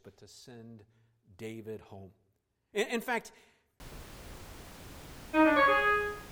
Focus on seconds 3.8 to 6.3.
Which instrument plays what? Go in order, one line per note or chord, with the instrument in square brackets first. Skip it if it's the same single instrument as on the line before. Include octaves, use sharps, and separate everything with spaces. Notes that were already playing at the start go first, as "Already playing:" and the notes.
[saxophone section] D#4
D4
C#5
G#4